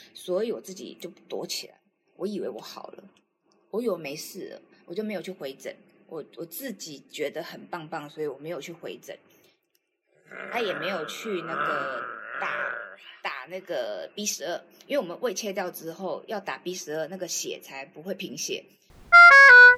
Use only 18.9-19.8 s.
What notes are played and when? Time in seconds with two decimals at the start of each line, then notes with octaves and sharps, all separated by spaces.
19.13 F5
19.31 C#5
19.50 B4